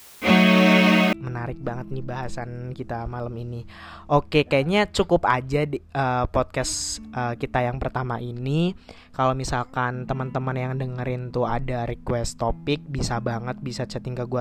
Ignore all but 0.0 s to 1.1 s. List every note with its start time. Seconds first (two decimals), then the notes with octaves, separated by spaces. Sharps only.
0.23 F#3 A3 D#4 F#4 C#5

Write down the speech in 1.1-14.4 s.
Menarik banget nih bahasan kita malam ini. Oke, kayaknya cukup aja di uh, podcast uh, kita yang pertama ini. Kalau misalkan teman-teman yang dengerin tuh ada request topik, bisa banget bisa chatting ke gue